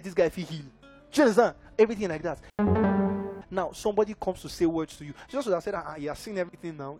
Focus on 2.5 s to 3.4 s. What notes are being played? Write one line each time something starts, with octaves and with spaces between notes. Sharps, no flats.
G#3
F#2
A3
G3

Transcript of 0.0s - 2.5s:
This guy feel healed. Do you understand? Everything like that.